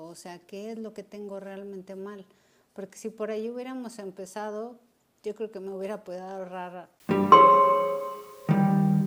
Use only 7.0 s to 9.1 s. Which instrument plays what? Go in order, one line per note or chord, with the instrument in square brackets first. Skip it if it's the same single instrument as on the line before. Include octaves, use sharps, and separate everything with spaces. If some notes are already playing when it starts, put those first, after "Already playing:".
[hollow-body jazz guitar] G2 G3
[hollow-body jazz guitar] G#4 C5 C#5 [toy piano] C6
[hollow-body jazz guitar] D#3 G3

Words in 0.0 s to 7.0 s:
O sea, ¿qué es lo que tengo realmente mal? Porque si por ahí hubiéramos empezado, yo creo que me hubiera podido ahorrar